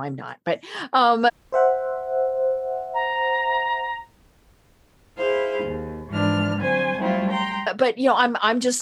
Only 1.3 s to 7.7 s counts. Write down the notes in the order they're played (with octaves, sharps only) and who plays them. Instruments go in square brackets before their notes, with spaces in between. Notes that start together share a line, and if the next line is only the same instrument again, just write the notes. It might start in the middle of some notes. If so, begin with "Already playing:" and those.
[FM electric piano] C5 E5 F#5
[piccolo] A#5
[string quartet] E4 G#4 C5 F5
D#2
G#2 E3 F3 D4 F6
D3 F#3 C4 C5 G#5
F#3 G3 A3 C4 E4 F4
G5 A#5 C6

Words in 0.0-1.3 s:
I'm not but um